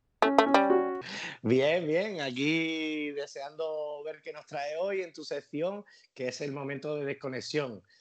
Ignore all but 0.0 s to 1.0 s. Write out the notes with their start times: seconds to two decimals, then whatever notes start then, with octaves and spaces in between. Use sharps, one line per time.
0.22 A3 C#4
0.38 A3
0.46 C#4
0.54 G3
0.70 F#4